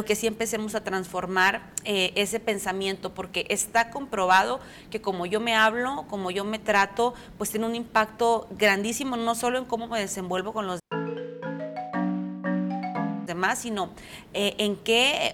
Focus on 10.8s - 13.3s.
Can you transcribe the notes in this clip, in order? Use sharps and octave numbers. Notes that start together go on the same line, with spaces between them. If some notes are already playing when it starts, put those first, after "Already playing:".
E3 A3 C#4 A4
A#4
B4
E3 A3 C#4 C5
D#5
F#5
F#3 B3 D4 F5
F#3 B3 D4
G5
F#5
E3 G#3 C#4 F5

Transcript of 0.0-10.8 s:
que sí empecemos a transformar eh, ese pensamiento porque está comprobado que como yo me hablo, como yo me trato, pues tiene un impacto grandísimo, no solo en cómo me desenvuelvo con los